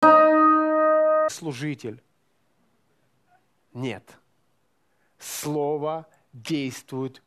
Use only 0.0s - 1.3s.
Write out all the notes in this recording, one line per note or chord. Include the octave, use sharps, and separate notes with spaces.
D#4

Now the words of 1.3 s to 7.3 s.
служитель. Нет. Слово действует